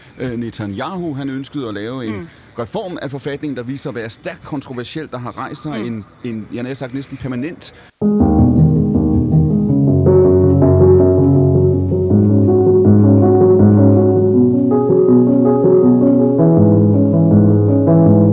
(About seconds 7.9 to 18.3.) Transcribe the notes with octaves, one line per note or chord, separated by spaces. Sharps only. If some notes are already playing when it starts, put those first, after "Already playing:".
G#3
D#2
E1
D#3
G#3
D#2
E1
D#3
G#3
C#3
F#2
F#3
F#2
C#3
F#2
F#3
F#2
C#3
F#2
F#3
F#2
F#3
G#2
C#4
F#4
F#3
G#2
C#4
F#4
F#3
G#2
C#4
F#4
F#3
B2
C#4
G#4
F#3
B2
C#4
G#4
F#3
B2
C#4
G#4
E3
G#2
G#3
C#4
E3
G#2
G#3
C#4
E3
G#2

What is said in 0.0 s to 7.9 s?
øh Netanyahu, han ønskede at lave en mm. Reform af forfatningen, der viser at være stærkt kontroversiel, der har rejst sig mm. en, en, jeg har sagt, næsten permanent